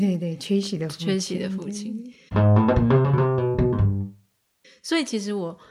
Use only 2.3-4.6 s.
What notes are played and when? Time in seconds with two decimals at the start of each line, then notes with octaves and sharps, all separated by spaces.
2.31 G2
2.36 G#2
2.56 A2
2.68 B2
2.76 A#2
2.90 C3
3.04 C#3
3.13 B2
3.18 C3
3.38 B2
3.59 B2
3.72 G#2
3.79 G2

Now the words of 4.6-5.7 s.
所以其实我